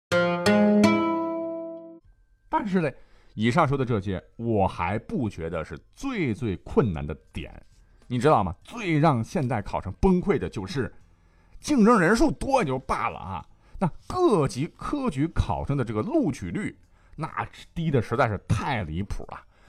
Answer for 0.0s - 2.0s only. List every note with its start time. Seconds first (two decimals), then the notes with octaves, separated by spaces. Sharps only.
0.12 F3
0.46 G#3
0.84 E4